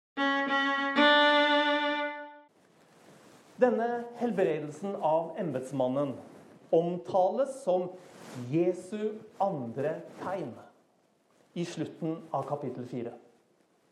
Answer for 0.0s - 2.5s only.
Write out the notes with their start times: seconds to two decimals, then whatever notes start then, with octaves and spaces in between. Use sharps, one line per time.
0.17 C#4
0.49 C#4
0.96 D4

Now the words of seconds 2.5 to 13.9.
Denne helbredelsen av embetsmannen omtales som Jesu andre tegn i slutten av kapittel 4.